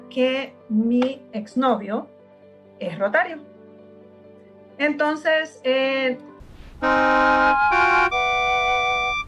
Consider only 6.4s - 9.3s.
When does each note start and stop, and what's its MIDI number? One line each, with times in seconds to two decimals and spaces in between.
6.82 7.51 60
6.82 7.51 63
6.82 8.05 80
6.82 8.05 84
6.82 8.05 89
7.71 8.06 65
7.71 8.06 66
7.71 8.06 79
8.11 9.09 71
8.11 9.09 76
8.11 9.09 78
8.11 9.21 86